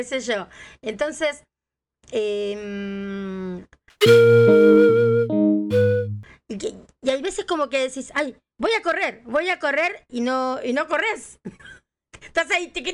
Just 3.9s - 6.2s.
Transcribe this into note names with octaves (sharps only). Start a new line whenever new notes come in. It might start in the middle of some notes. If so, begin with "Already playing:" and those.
G#4
A#2 A#4
G#3 D#4
A#2
G#3 D#4
G#2 B4